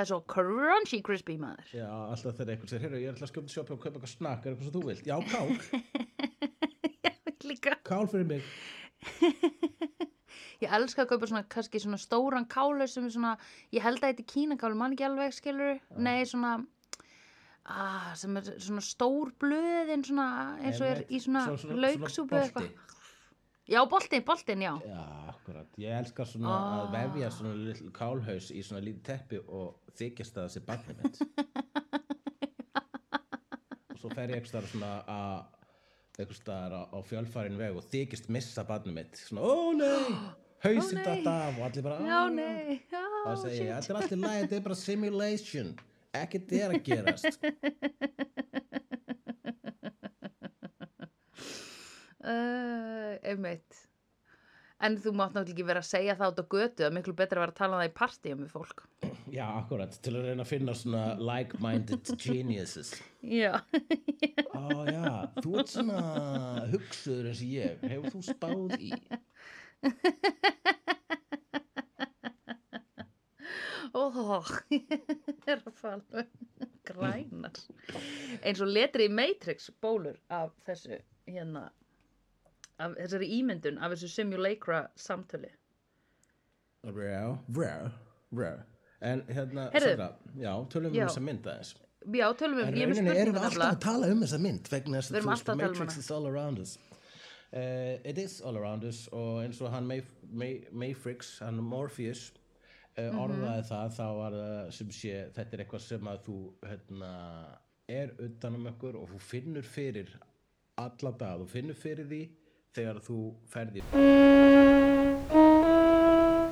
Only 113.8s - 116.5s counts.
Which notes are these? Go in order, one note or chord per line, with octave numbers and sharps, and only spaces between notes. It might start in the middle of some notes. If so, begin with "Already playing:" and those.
C#4
D#4
E4